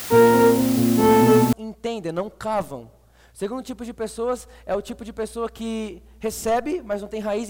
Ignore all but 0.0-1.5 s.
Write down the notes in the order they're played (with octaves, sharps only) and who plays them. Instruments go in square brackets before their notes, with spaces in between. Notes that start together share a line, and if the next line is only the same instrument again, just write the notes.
[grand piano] A#2 [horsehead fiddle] A#4
[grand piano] C4
C4
A#2
[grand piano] A3 [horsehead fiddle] A4
[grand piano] B2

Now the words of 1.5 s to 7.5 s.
entendem, não cavam. O segundo tipo de pessoas é o tipo de pessoa que recebe, mas não tem raiz